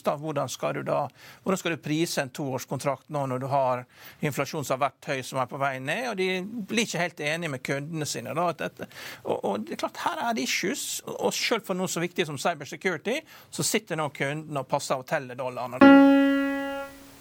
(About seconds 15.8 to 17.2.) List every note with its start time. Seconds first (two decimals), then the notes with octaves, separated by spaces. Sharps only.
15.81 C#4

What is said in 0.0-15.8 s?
Da. Hvordan, skal du da, hvordan skal du prise en toårskontrakt nå når du har inflasjon som har vært høy, som er på vei ned? og De blir ikke helt enige med kundene sine. Da. Og, og, det er klart, Her er det issues. og Selv for noe så viktig som cybersecurity, så sitter nå kunden og passer og teller dollarene.